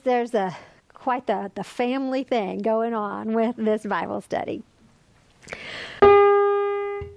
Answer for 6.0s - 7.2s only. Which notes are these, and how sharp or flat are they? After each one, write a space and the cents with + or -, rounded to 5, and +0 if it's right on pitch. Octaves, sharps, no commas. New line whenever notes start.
G#4 -45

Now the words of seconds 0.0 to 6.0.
There's a quite the, the family thing going on with this Bible study.